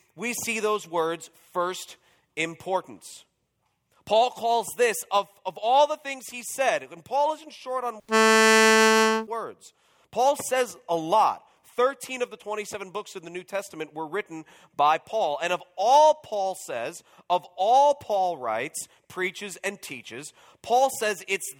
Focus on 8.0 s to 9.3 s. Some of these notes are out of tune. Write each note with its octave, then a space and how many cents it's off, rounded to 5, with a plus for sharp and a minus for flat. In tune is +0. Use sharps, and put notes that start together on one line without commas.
A3 +5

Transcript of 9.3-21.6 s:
words, Paul says a lot. 13 of the 27 books in the New Testament were written by Paul. And of all Paul says, of all Paul writes, preaches, and teaches, Paul says it's